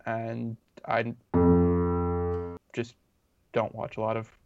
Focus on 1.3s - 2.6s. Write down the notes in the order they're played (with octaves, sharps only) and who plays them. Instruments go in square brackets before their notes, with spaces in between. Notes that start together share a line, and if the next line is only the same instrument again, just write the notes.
[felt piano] F2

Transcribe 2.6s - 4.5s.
just don't watch a lot of